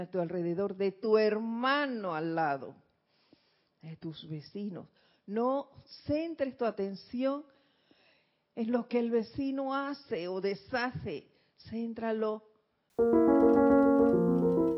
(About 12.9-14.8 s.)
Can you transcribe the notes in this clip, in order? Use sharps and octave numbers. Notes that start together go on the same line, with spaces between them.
A#3
E4
C#4
A#3
C#4
C#4
A#3
A#3
F3
C4
A#4
E4